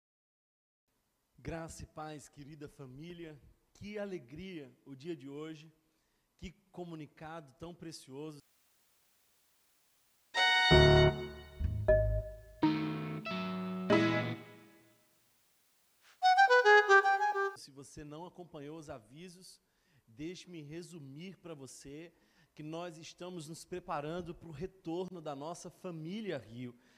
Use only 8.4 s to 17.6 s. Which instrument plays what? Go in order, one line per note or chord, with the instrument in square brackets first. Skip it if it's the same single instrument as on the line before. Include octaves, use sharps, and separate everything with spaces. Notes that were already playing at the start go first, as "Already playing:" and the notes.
[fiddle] F#5 A#5
[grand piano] D1
[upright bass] D#2 G#2
[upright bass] G#1 [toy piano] D#5
[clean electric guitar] D#3 A3 [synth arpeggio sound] D#4
[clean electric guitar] F#3 E5
[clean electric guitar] A#2 E3 B3 [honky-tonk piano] G#3 E4
[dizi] F#5
G5
B4
G#4
G4
G5
G#5
G4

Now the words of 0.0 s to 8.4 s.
Graça e paz, querida família, que alegria o dia de hoje, que comunicado tão precioso.